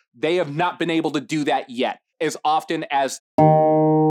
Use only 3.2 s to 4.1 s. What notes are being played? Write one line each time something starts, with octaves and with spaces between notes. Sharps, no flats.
D#3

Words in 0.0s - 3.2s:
they have not been able to do that yet as often as